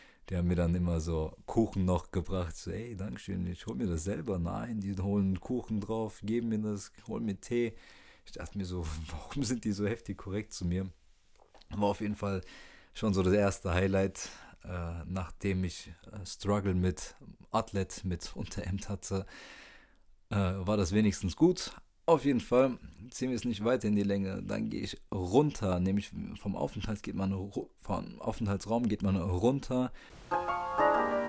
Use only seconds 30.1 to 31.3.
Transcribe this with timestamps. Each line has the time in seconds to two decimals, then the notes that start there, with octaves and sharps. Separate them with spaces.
30.31 F3 G#5
30.48 F5 C#6
30.78 G#3 D4 E4 A#5
30.94 A#3 G4
31.11 D5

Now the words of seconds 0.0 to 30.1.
Die haben mir dann immer so Kuchen noch gebracht. So, ey, Dankeschön, ich hol mir das selber. Nein, die holen Kuchen drauf, geben mir das, holen mir Tee. Ich dachte mir so, warum sind die so heftig korrekt zu mir? War auf jeden Fall schon so das erste Highlight, äh, nachdem ich äh, Struggle mit Athlet, mit Unterhemd hatte, äh, war das wenigstens gut. Auf jeden Fall ziehen wir es nicht weiter in die Länge. Dann gehe ich runter, nämlich vom Aufenthalts geht man vom Aufenthaltsraum geht man runter